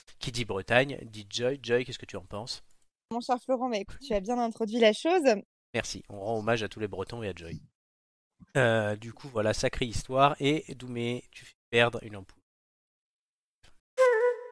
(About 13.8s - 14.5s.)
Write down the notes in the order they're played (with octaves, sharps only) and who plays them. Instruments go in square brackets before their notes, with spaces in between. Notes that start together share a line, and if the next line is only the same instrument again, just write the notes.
[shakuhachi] C5
B4
A4
B4